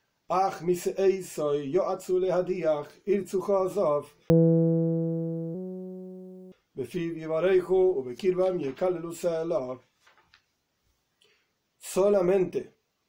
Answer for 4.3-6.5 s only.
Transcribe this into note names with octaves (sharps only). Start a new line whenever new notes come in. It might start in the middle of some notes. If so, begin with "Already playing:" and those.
Already playing: E3
F#3